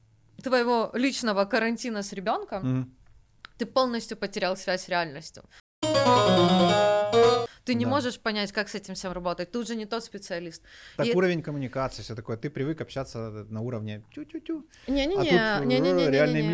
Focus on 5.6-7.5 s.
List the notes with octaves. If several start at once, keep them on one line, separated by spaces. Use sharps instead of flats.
D#4
C#4
B3
G#3
F#3
F3
F#3
F3
G#3
A#3
B3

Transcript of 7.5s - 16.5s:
Ты не да. можешь понять, как с этим всем работать. Ты уже не тот специалист. Так, и... уровень коммуникации, все такое. Ты привык общаться на уровне тю-тю-тю. Не-не-не. А тут не, не, не, реальный не, не.